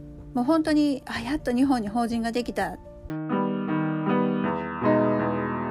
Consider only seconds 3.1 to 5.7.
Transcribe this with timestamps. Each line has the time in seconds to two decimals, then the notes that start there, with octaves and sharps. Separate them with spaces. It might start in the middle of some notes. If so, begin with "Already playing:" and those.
Already playing: D#3
3.29 G3 B3
3.68 D#3
4.06 G3 B3
4.44 E2
4.81 B2 G#3 D#4
5.19 E2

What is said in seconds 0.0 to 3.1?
もう本当にあやっと日本に法人ができた